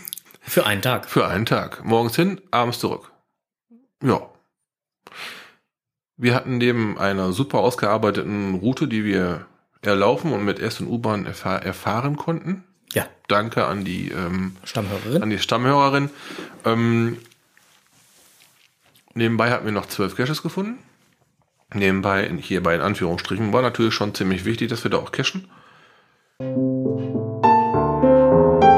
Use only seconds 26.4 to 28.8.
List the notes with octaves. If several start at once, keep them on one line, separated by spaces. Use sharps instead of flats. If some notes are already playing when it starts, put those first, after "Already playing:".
Already playing: C3 C4
C3
A2
A2
A#3 A5
D2
C4
E2
A3 G5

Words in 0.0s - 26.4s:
Für einen Tag. Für einen Tag. Morgens hin, abends zurück. Ja. Wir hatten neben einer super ausgearbeiteten Route, die wir erlaufen und mit S- und U-Bahn erfahr erfahren konnten. Ja, Danke an die, ähm, Stammhörerin. an die Stammhörerin. Ähm, nebenbei hatten wir noch zwölf Caches gefunden. Nebenbei, hierbei in Anführungsstrichen, war natürlich schon ziemlich wichtig, dass wir da auch cachen.